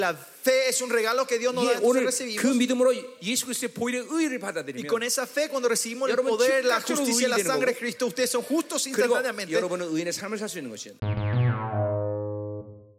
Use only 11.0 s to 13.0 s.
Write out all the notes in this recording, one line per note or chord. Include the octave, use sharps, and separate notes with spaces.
G#2
G#2
B2
A2
G#2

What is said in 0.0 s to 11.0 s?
la fe es un regalo que Dios nos da, 예, 오늘 그 recibimos. 믿음으로 예수 그리스도의 보일의 의를 Y 받아들이면 con esa fe, cuando recibimos el poder, la justicia y la sangre de. Cristo, ustedes son justos instantáneamente. 여러분은 의인의 삶을 살 수 있는 것이에요.